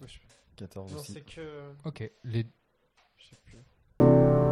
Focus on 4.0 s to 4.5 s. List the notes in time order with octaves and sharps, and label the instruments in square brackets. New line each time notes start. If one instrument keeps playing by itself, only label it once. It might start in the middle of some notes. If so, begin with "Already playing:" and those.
Already playing: [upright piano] C3 E3 A3 D4 F#4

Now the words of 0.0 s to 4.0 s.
Oui, je- 14 Non, aussi. c'est que. Ok. Les... Je sais plus.